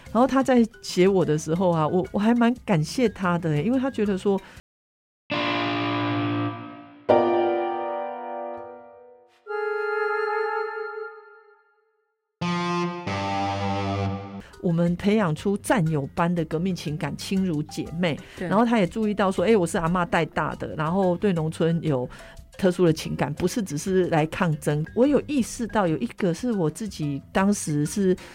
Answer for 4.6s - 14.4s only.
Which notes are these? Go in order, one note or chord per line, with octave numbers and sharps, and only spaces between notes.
D4 F4
B3 F4 A#4 D5 G5 A#5
G#4 A4 F6
F3
G2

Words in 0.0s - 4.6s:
然后她在写我的时候啊，我我还蛮感谢她的，因为她觉得说